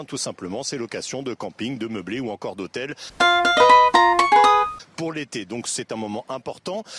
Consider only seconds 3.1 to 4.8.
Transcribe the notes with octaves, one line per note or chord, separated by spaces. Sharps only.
F4 F5
F5
B4 D#5
B5
F4 A#5
C#6
G#4 B4
D#6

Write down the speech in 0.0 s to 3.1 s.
tout simplement ces locations de camping, de meublés ou encore d'hôtels